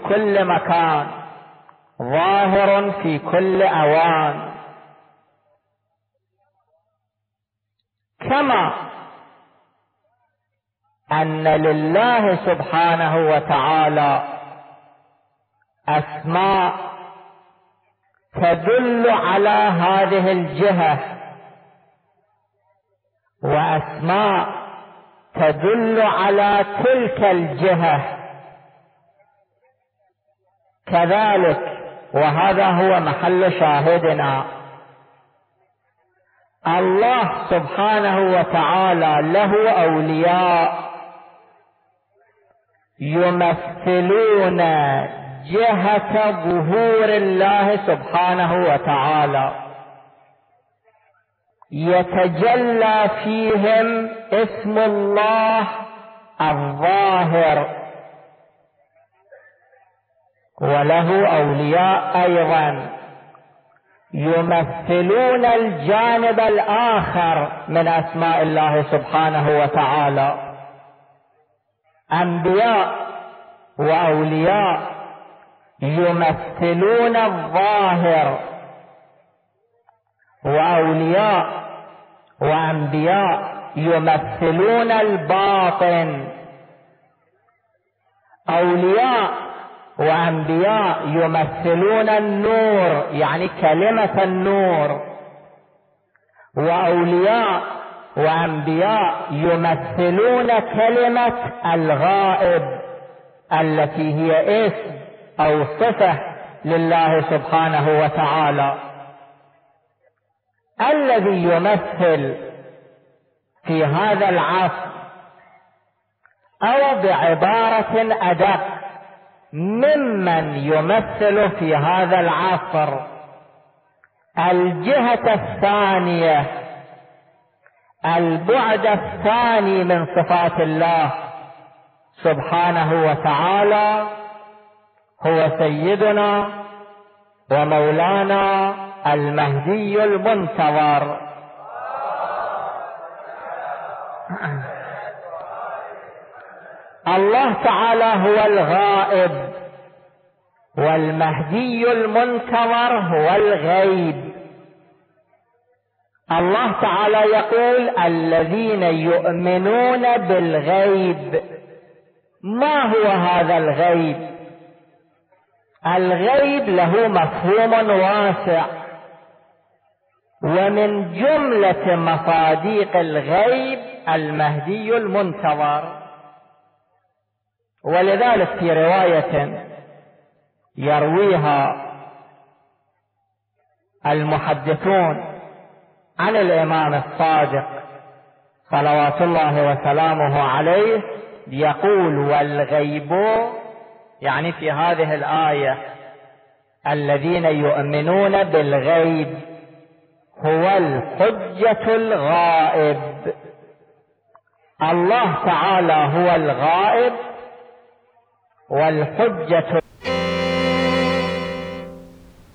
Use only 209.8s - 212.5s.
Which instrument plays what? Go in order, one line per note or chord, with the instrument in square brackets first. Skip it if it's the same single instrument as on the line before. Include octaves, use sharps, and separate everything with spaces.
[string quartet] F2 G3 C4 B4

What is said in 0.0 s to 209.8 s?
كل مكان ظاهر في كل أوان. كما أن لله سبحانه وتعالى أسماء تدل على هذه الجهة. وأسماء تدل على تلك الجهة. كذلك وهذا هو محل شاهدنا. الله سبحانه وتعالى له أولياء يمثلون جهة ظهور الله سبحانه وتعالى. يتجلى فيهم اسم الله الظاهر. وله أولياء أيضا. يمثلون الجانب الآخر من أسماء الله سبحانه وتعالى. أنبياء وأولياء يمثلون الظاهر وأولياء وأنبياء يمثلون الباطن. أولياء وأنبياء يمثلون النور يعني كلمة النور. وأولياء وأنبياء يمثلون كلمة الغائب التي هي اسم أو صفه لله سبحانه وتعالى. الذي يمثل في هذا العصر أو بعبارة أدق ممن يمثل في هذا العصر الجهة الثانية البعد الثاني من صفات الله سبحانه وتعالى هو سيدنا ومولانا المهدي المنتظر. الله تعالى هو الغائب والمهدي المنتظر هو الغيب. الله تعالى يقول الذين يؤمنون بالغيب. ما هو هذا الغيب؟ الغيب له مفهوم واسع. ومن جملة مصاديق الغيب المهدي المنتظر. ولذلك في رواية يرويها المحدثون عن الإمام الصادق صلوات الله وسلامه عليه يقول والغيب يعني في هذه الآية الذين يؤمنون بالغيب هو الحجة الغائب. الله تعالى هو الغائب والحجة